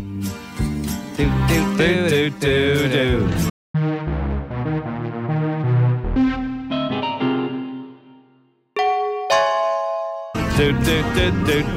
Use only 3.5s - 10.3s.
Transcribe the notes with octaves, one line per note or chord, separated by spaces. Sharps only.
D#3
C#2
B2
D#3
A#2
D#3
B2
E1
C4
D2 C4 D#5 E5
G#2 C3 B3 G4 G#4
D5 A#5
C3 C4 F4 G4 G#4 A#4
G#4 F#5
C#5 E5 G#5 C6 C#6 G#6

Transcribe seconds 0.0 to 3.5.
Do, do, Do, do, do, do.